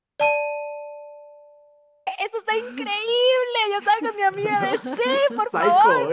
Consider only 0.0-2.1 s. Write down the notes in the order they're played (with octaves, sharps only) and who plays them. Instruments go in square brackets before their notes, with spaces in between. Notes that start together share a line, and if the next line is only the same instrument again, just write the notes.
[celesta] D5 A5 D#7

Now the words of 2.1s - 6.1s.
Esto está increíble. Yo estaba con mi amiga de sí, por Psycho, favor.